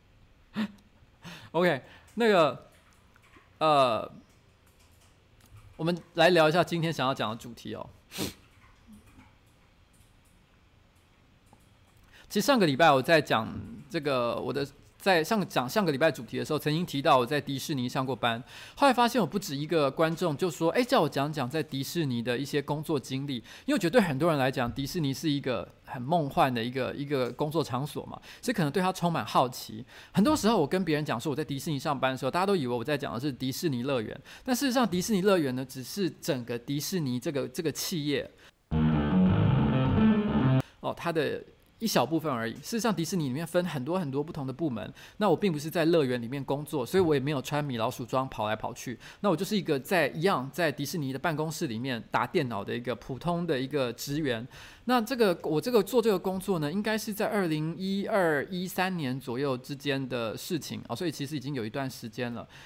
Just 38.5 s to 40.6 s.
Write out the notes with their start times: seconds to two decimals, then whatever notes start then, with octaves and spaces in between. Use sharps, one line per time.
38.72 D#2
38.92 D2
39.11 F#2
39.27 G#1
39.45 C2
39.58 D2
39.72 C3
39.85 G1
39.97 A3
40.12 G#3
40.28 D2
40.40 C3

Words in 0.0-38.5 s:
OK，那个呃，我们来聊一下今天想要讲的主题哦。其实上个礼拜我在讲这个我的。在上讲上个礼拜主题的时候，曾经提到我在迪士尼上过班，后来发现我不止一个观众就说：“诶，叫我讲讲在迪士尼的一些工作经历。”因为我觉得对很多人来讲，迪士尼是一个很梦幻的一个一个工作场所嘛，所以可能对他充满好奇。很多时候我跟别人讲说我在迪士尼上班的时候，大家都以为我在讲的是迪士尼乐园，但事实上迪士尼乐园呢，只是整个迪士尼这个这个企业